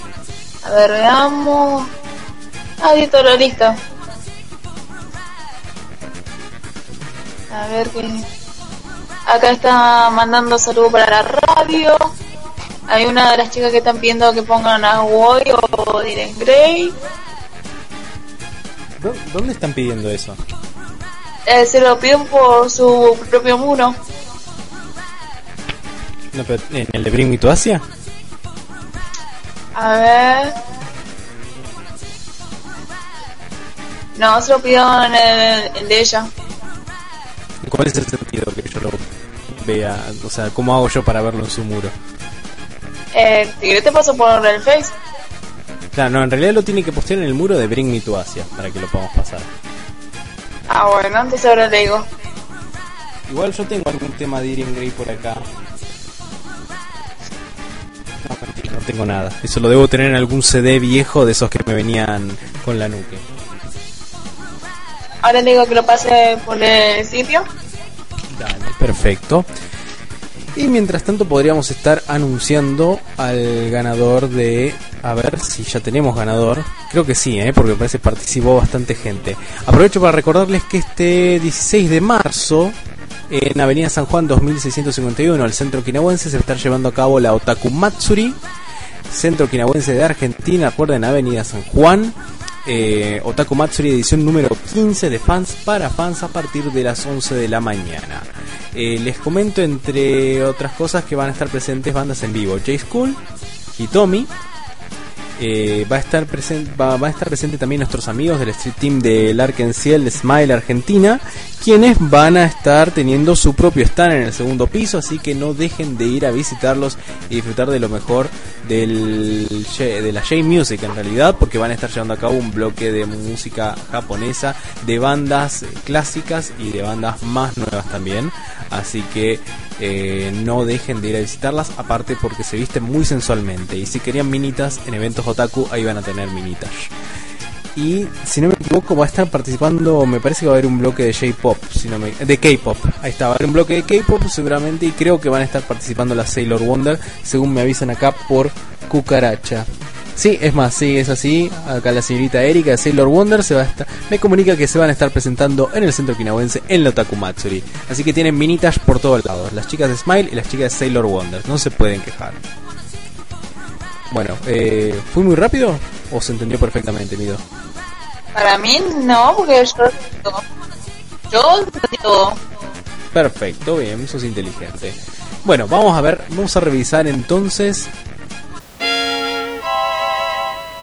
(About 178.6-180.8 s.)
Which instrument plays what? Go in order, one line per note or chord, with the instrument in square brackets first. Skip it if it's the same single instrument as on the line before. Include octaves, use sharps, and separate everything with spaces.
[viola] C#4 A#4 [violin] F5 G#5
[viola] C#5 E5 [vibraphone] G5 C6 [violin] B5